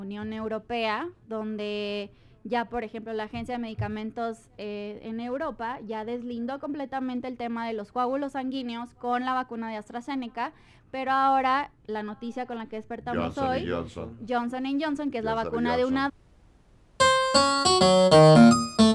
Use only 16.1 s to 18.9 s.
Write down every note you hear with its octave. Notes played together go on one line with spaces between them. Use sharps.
C5
C#4
F#4
F#3
D#3
A#2
D#6
A3